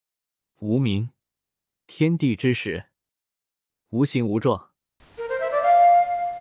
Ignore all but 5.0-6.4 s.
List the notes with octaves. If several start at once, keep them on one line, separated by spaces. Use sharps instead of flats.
A#4
C5
E5
D5
F5